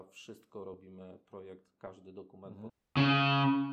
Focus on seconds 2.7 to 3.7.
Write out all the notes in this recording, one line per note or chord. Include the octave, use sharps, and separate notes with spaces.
C#3